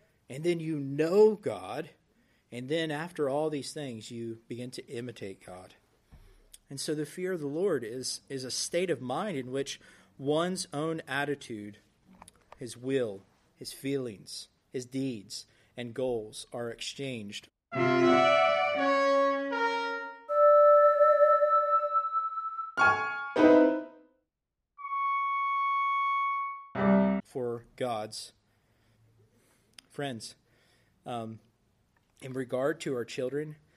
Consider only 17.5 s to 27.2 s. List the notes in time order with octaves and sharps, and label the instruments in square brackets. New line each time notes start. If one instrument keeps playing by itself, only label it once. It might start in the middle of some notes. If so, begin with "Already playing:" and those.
[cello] C3 F4 [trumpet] E5
[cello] D5 F#5
[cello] C#4 [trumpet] C#5
[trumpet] A#4
[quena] D5 [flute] E6
[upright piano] G#5 C#6 F6
B3 C4 D#4 E4 B4
[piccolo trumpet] C#6
[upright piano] C2 G3 D5